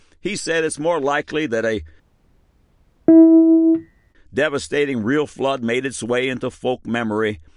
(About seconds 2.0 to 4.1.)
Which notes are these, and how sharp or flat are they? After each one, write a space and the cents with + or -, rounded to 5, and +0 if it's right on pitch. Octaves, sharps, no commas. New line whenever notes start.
E4 -20